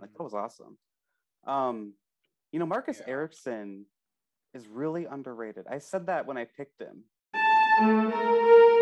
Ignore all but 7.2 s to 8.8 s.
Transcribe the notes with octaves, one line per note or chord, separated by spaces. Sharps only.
A5
A3
A#4
A#4